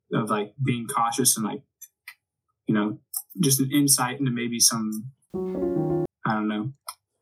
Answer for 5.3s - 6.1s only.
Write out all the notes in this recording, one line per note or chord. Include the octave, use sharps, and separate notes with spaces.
F#3 F#4
C#4
F4
D#3
F4